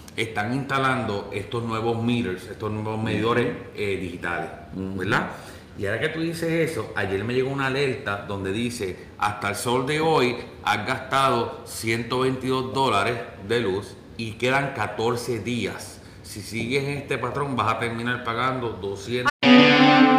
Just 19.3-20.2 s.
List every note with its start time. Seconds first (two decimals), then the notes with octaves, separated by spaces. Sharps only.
19.43 C#3 B3
19.58 D3
19.74 C4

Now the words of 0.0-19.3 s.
están instalando estos nuevos meters, estos nuevos medidores eh, digitales, ¿verdad? Y ahora que tú dices eso, ayer me llegó una alerta donde dice, hasta el sol de hoy has gastado 122 dólares de luz y quedan 14 días si sigues este patrón vas a terminar pagando 200